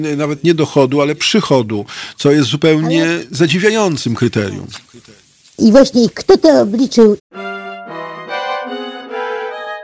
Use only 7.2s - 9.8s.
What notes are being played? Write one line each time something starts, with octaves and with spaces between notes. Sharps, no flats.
G3 F5
E3 F#4 D#5 C6
B4 C5 D5 F#5 G5 C6
B3 C4 G#4 F#5
A4 B4 F5 G5 G#5
D#5 G#5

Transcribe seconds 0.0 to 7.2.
nawet nie dochodu, ale przychodu, co jest zupełnie ale... zadziwiającym kryterium. I właśnie kto to obliczył